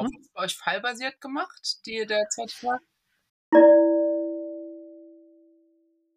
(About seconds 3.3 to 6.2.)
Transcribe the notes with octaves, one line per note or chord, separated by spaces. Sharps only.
E4 D5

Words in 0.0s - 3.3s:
Hm? Ist bei euch fallbasiert gemacht, die, der Zertifikat?